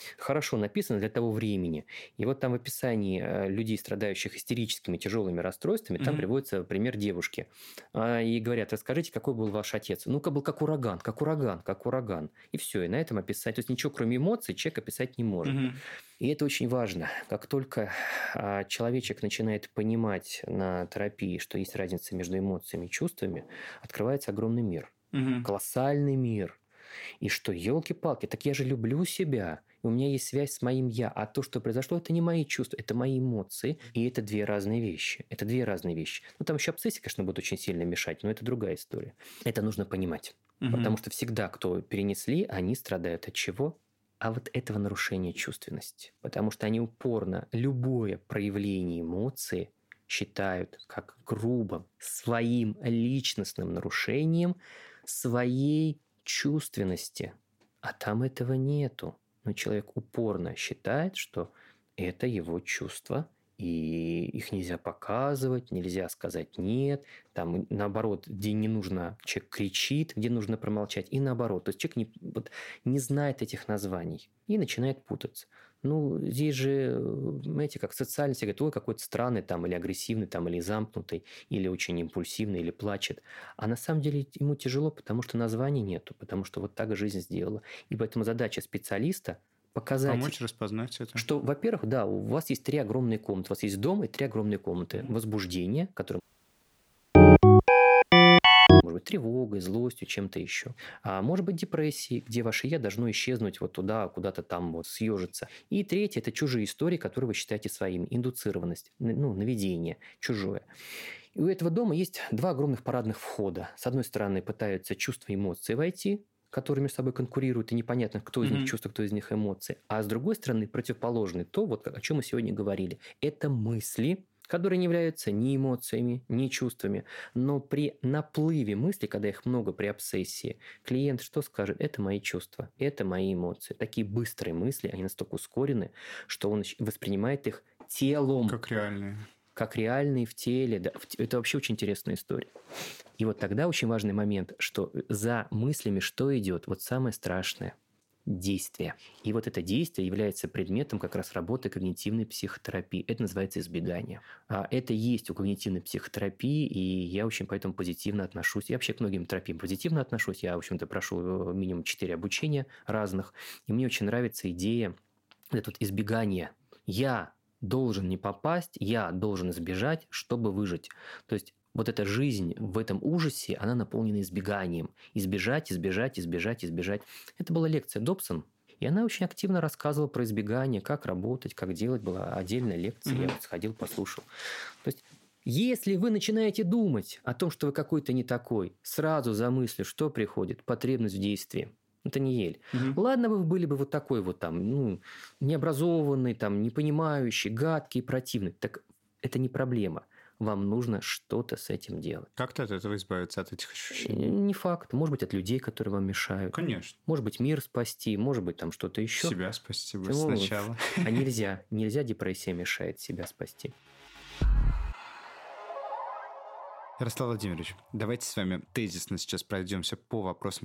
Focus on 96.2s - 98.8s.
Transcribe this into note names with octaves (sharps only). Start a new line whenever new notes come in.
F2 D3 F#3 D#4 G#4 G5
G#2 F#4
B4 G5 G#5
F3 F#5 B5 D6 A6
F#5 A5 B5 C#6 F#6
F#2 D#3 E4 F#4 G#6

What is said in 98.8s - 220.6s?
может быть тревогой, злостью, чем-то еще. А может быть депрессией, где ваше «я» должно исчезнуть вот туда, куда-то там вот съежиться. И третье– это чужие истории, которые вы считаете своими. Индуцированность, ну, наведение, чужое. И у этого дома есть два огромных парадных входа. С одной стороны, пытаются чувства и эмоции войти, которые между собой конкурируют, и непонятно, кто из mm-hmm. них чувства, кто из них эмоции. А с другой стороны, противоположный, то, вот о чем мы сегодня говорили, это мысли, которые не являются ни эмоциями, ни чувствами. Но при наплыве мыслей, когда их много при обсессии, клиент что скажет? Это мои чувства, это мои эмоции. Такие быстрые мысли, они настолько ускорены, что он воспринимает их телом. Как реальные как реальные в теле. Да, это вообще очень интересная история. И вот тогда очень важный момент, что за мыслями что идет? Вот самое страшное– действие. И вот это действие является предметом как раз работы когнитивной психотерапии. Это называется избегание. А это есть у когнитивной психотерапии, и я очень поэтому позитивно отношусь. Я вообще к многим терапиям позитивно отношусь. Я, в общем-то, прошу минимум 4 обучения разных. И мне очень нравится идея это вот избегание. Я должен не попасть, я должен избежать, чтобы выжить. То есть вот эта жизнь в этом ужасе, она наполнена избеганием. Избежать, избежать, избежать, избежать. Это была лекция Добсон, и она очень активно рассказывала про избегание, как работать, как делать. Была отдельная лекция, mm-hmm. я вот сходил, послушал. То есть если вы начинаете думать о том, что вы какой-то не такой, сразу за мыслью, что приходит? Потребность в действии. Это не ель. Угу. Ладно, вы были бы вот такой вот там, ну, необразованный, там, не понимающий, гадкий, противный. Так это не проблема. Вам нужно что-то с этим делать. Как-то от этого избавиться, от этих ощущений? Не факт. Может быть, от людей, которые вам мешают. Конечно. Может быть, мир спасти, может быть, там что-то еще. Себя спасти бы сначала. А нельзя. Нельзя, депрессия мешает себя спасти. Ярослав Владимирович, давайте с вами тезисно сейчас пройдемся по вопросам,